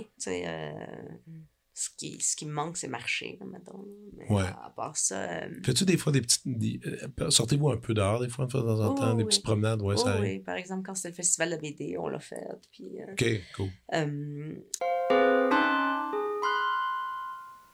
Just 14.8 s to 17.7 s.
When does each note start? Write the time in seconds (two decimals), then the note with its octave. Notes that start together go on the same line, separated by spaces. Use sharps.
14.81 C5 F5
15.10 C4 G#4 B4 C5 F5 D6
15.51 C#4 D#4 A5 C6 D6 F#6
16.13 G#4
16.42 B5 C6 F6 F#6